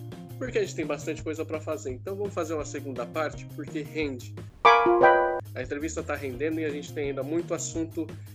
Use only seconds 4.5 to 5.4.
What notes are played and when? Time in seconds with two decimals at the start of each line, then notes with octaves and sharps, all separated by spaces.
4.65 A#4 F5 G#5 B5 C#6 D6
4.86 F4
5.01 B4 C#5 D#5 G5 B5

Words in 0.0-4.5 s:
porque a gente tem bastante coisa para fazer. Então vamos fazer uma segunda parte, porque rende.